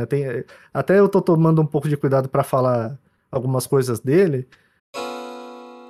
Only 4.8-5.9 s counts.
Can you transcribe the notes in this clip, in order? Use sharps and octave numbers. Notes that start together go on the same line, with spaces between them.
B3 C#4 F4 A4 B4 C#5